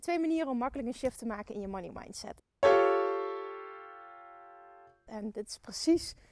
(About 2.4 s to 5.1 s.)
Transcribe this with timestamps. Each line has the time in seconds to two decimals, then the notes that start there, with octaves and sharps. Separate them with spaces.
2.63 F4 G4 A4 C#5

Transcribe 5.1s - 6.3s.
En dit is precies